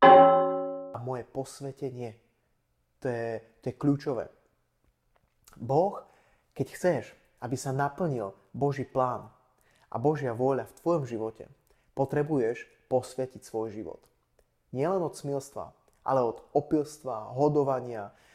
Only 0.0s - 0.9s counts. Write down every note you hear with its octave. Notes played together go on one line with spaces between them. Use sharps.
C#4 F#4 C#5 C6 E6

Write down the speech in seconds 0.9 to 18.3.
moje posvetenie. To je, to je kľúčové. Boh, keď chceš, aby sa naplnil Boží plán a Božia vôľa v tvojom živote, potrebuješ posvetiť svoj život. Nielen od smilstva, ale od opilstva, hodovania,